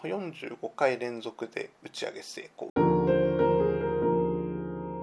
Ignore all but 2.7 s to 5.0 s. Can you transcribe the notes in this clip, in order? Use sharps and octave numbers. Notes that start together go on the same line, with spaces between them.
D#2 D3 F3 A#4
C5
D#2 D3 F3 A#4
G#4
A#4
D#2 D3 F3 A#4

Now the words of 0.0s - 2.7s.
45回連続で打ち上げ成功。